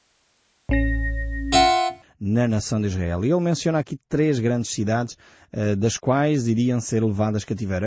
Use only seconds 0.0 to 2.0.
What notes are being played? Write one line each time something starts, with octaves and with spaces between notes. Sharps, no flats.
A1 C#4 A#6
F4 E5 F#5